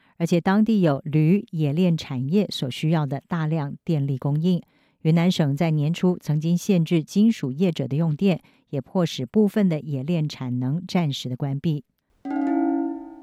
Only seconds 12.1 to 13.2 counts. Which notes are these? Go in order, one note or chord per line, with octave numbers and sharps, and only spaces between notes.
C#4
D#4
F5
C#4
E4